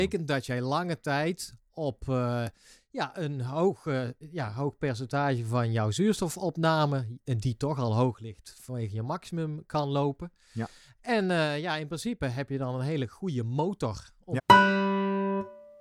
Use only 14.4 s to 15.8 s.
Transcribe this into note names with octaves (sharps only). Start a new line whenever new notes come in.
G3 B5 F#6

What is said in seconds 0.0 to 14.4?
betekent dat jij lange tijd op, eh, ja, een hoog, eh, ja, hoog percentage van jouw zuurstofopname, en die toch al hoog ligt, vanwege je maximum kan lopen. Ja. En eh, ja, in principe heb je dan een hele goede motor om Ja.